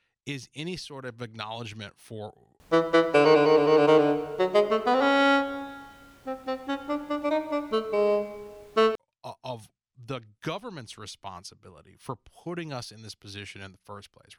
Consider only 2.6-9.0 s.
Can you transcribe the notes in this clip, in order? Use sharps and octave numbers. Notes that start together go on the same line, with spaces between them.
E3
E3
D3
D#3
D3
D#3
D3
D#3
D3
D#3
D3
F#3
G#3
A3
B3
C4
C#4
C4
C4
C#4
D4
D4
D4
D#4
D4
A3
G#3
A3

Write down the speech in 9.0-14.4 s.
uh, of the government's responsibility for putting us in this position in the first place,